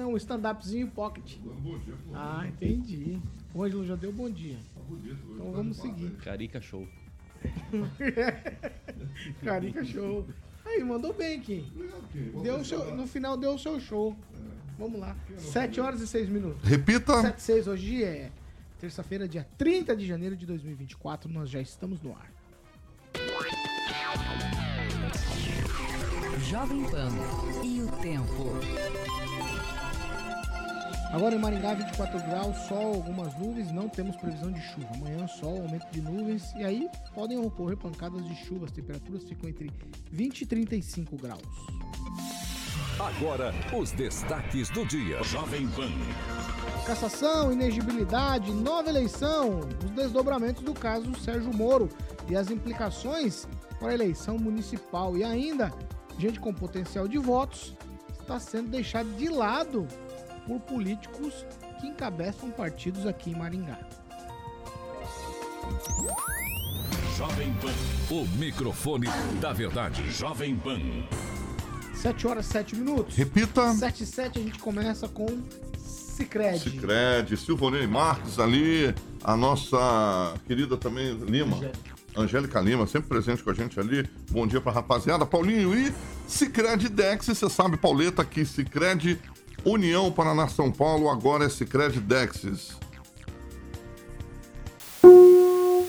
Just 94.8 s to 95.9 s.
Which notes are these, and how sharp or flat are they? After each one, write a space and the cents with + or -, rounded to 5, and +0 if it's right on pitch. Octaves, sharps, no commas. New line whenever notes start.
F#4 -45